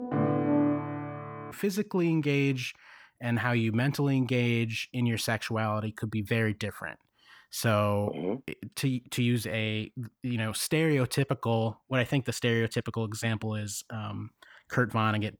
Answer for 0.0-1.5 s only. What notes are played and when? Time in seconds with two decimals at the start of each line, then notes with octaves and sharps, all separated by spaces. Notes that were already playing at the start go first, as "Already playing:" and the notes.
Already playing: B3
0.11 A2 D3
0.44 D4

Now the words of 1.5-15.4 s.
physically engage and how you mentally engage in your sexuality could be very different. So Mhm. to to use a you know stereotypical what I think the stereotypical example is um, Kurt Vonnegut